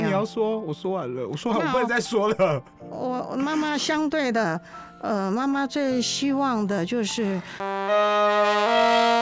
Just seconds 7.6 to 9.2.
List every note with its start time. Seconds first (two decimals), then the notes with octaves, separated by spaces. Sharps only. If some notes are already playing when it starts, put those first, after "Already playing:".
Already playing: G3
7.88 G#3 D#5
8.66 A#3 E5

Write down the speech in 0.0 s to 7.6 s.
你要说，我说完了，我说完我不能再说了。我我妈妈相对的，呃，妈妈最希望的就是